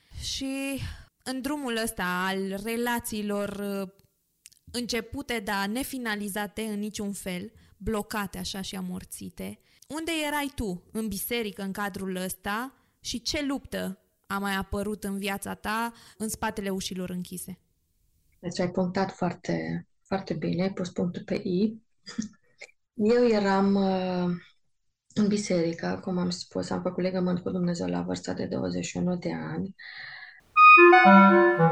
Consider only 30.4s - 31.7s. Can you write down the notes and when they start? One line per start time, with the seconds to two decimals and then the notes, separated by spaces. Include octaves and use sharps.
30.57 D#6
30.78 F4
30.92 F#5
31.06 G3
31.31 F4
31.58 E3